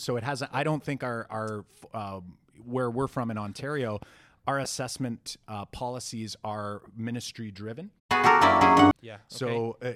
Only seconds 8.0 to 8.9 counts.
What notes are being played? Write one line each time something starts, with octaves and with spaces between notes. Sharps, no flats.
B3 F#4 G#4
F#4 G4 A4 A#4
F#2 A#3 C#4 E4 D5 B5
F#3 C#4 E4 G#4
G2 F#5